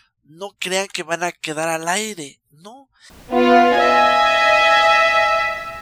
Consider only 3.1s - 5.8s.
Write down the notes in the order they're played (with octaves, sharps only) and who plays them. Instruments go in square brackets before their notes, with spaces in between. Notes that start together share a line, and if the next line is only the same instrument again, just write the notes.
[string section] B3 F4
[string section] D#5 G#5 [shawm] E5